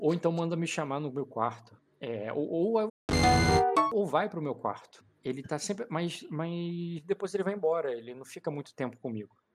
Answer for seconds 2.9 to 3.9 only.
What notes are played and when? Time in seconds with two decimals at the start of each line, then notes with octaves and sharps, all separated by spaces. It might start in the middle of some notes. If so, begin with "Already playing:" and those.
3.09 G1 E2 C7
3.23 C#2 A#2 E3 B3
3.48 G4 A#4
3.77 D#4 E5 A5 C#6